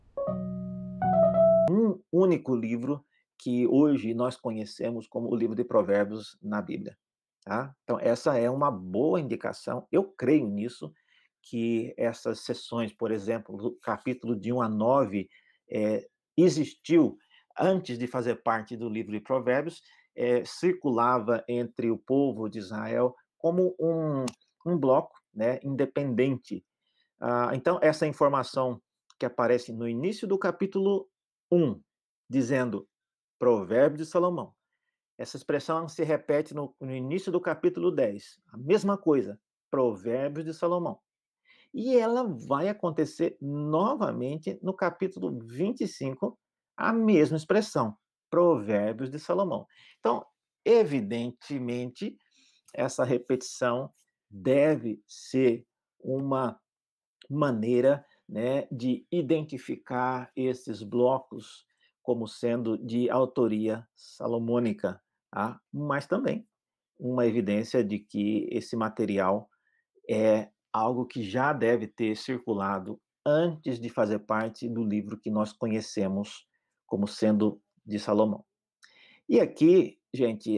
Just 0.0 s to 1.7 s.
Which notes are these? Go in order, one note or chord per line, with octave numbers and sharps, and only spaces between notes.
C#5
E2 B2 F#3 D#5
E2 B2 F#3 F#5
E5
D#5
E5